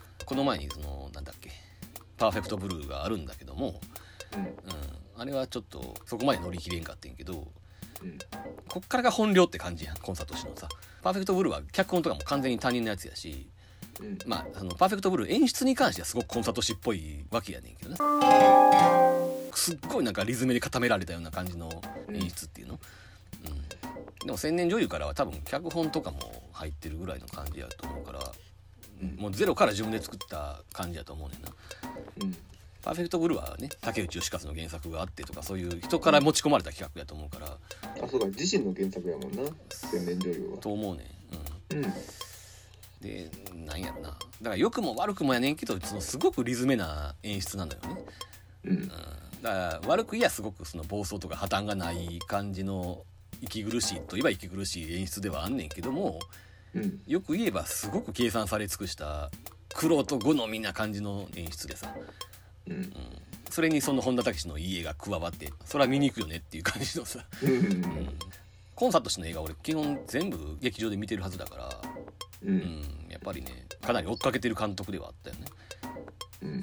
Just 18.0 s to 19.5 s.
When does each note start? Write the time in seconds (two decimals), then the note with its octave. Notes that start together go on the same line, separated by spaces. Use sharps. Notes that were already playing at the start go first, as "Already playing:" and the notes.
Already playing: D4
18.21 C4 G#5
18.31 G#3
18.40 G3
18.51 G#5
18.72 G3
18.79 F3 G5